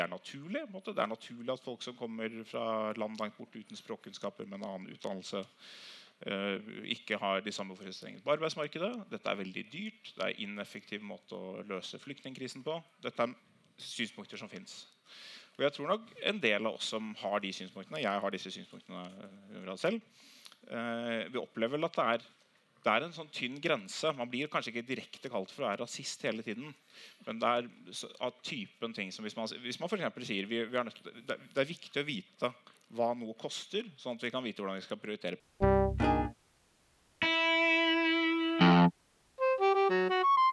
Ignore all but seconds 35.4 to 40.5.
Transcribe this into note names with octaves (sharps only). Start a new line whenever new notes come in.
C2 G2 G3
A#2 D#3 D4 G#4
E4
F2
C5
G4
G4
F#3
F#4
C#6
C6